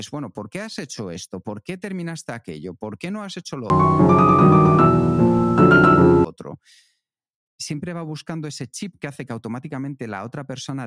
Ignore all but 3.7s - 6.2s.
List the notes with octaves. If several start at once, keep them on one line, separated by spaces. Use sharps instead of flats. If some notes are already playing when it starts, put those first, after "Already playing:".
Already playing: F#2 D#3 F#3 C6
C#6
F#2 C#3 F3
D6
D#6
D6
G2 D#3 F#3 D#6
D6
D6
E2 B2 F#3 E6
A#2 F3
F2 D3 F#3 E6
F6
E6
F2 C#3 F3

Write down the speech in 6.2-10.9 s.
otro? Siempre va buscando ese chip que hace que automáticamente la otra persona